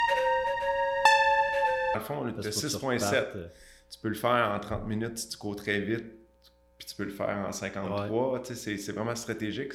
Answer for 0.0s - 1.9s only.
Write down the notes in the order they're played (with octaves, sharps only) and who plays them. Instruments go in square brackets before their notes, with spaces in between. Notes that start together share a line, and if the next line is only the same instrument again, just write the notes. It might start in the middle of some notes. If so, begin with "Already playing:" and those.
Already playing: [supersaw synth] A#5
[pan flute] C#5
C5
C#5
C#5
[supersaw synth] A5
[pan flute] C#5
C5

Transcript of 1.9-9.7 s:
le fond. Tu 6.7. Euh. Tu peux le faire en 30 minutes si tu cours très vite, puis tu peux le faire en 53. C'est vraiment stratégique.